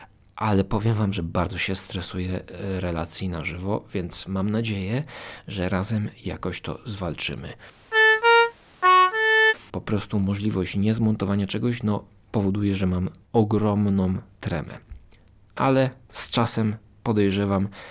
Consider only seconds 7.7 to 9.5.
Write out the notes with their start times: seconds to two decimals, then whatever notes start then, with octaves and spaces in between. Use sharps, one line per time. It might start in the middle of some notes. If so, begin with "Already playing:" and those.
7.93 A4
8.23 A#4
8.83 F#4
9.14 A4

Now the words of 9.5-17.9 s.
Po prostu możliwość niezmontowania czegoś, no, powoduje, że mam ogromną tremę. Ale z czasem podejrzewam,